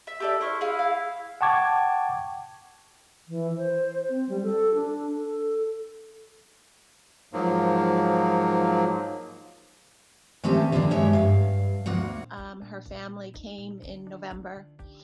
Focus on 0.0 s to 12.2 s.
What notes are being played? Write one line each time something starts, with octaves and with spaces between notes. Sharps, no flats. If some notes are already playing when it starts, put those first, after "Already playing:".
E5
G4 A4 D5 E5
E4 C5 C#6 F6
G#4 F5
F5
F#5 G5 A5 C#6 D6 G#6
E3
C5
C4
G3
A4
D4
A4
G#2 F3 F#3 A#3
D#3 A3 C4 C#4 G4 A5
D3 D#3 A#3 B3 D4
G2 F#3 G#3 G4 C#5 E5
G2 F5
D2 A#3 F#4 F#5